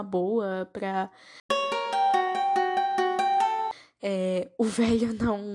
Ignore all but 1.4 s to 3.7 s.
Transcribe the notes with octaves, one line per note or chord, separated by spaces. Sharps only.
C#5
A#4
G5
F#4
G5
F#4
G5
F#4
G5
A4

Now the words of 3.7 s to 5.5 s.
é, o velho não,